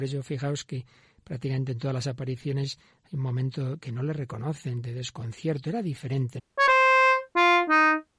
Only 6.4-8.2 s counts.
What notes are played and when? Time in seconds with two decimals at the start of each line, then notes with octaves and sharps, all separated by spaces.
6.59 C#5
6.67 C5
7.36 F4
7.69 D#4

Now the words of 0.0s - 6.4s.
eso fijaos que prácticamente en todas las apariciones hay un momento que no le reconocen, de desconcierto. Era diferente,